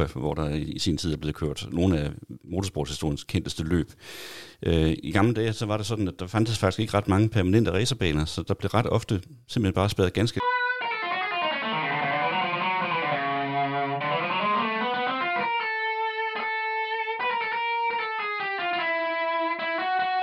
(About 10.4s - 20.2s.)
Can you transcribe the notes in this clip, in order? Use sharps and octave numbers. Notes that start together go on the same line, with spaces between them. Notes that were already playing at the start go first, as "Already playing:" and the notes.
Already playing: B4
A#4
A4
F4
F#4
G#4
F4
D#4
C#4
A3
D#3
C#3
D3
C#3
D3
E3
F#3
F3
F3
F#3
F3
E3
D3
C#3
D3
E3
F3
F#3
G#3
A#3
A3
B3
B3
C4
F4
B4
A#4
A4
G#4
A4
B4
A#4
A4
A#4
A#4
A4
G#4
G4
F4
F4
E4
E4
F#4
F#4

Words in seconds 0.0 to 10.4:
hvor der i sin tid er blevet kørt nogle af motorsportshistoriens kendteste løb. Øh, I gamle dage så var det sådan, at der fandtes faktisk ikke ret mange permanente racerbaner, så der blev ret ofte simpelthen bare spadet ganske